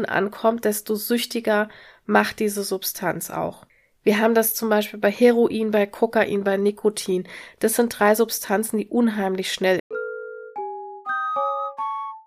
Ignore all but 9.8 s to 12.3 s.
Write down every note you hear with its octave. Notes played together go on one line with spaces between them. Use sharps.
A4 B4 F6
G4 G#5
G5 D#6 G6
C#5 G#5 D6
A5 C#6